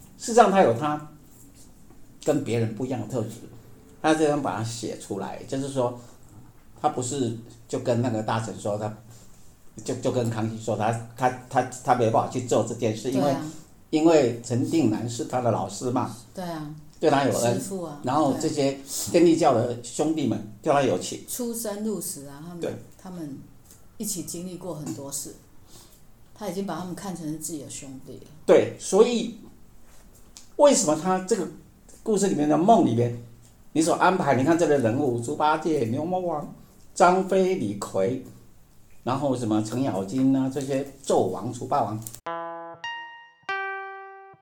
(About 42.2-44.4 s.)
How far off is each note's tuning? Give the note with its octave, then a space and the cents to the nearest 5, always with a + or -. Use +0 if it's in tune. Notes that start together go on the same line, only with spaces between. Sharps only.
E3 +25
A#5 +0
G4 -15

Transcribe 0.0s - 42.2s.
事实上，他有他跟别人不一样的特质。他这样把它写出来，就是说，他不是就跟那个大臣说他，就就跟康熙说他他他他没办法去做这件事，因为、因为陈定南是他的老师嘛，对啊，对他有恩，啊、然后这些天地教的兄弟们对他有情，出生入死啊，他们对他们一起经历过很多事。他已经把他们看成是自己的兄弟了。对，所以为什么他这个故事里面的梦里面，你所安排，你看这个人物，猪八戒、牛魔王、张飞、李逵，然后什么程咬金啊，这些纣王、楚霸王，